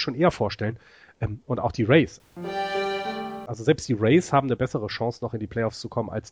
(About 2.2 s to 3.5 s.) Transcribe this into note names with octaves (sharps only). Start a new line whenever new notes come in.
F3
G3 G4 D5 G5
G3
A3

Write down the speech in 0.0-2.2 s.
schon eher vorstellen. Ähm, und auch die Rays.